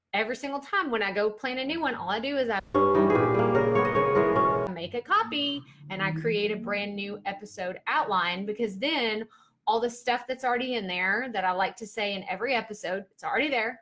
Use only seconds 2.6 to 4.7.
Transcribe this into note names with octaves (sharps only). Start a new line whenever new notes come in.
G2 C#4
E3 G3 D#4
G#4
A#2 G4
G3 A#3
C#3 A#4
G#3 B3 C#5
D#5
C#3 C#5
E3 G#3 B3 A#4
B2 C#4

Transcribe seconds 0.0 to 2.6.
every single time when i go plan a new one all i do is i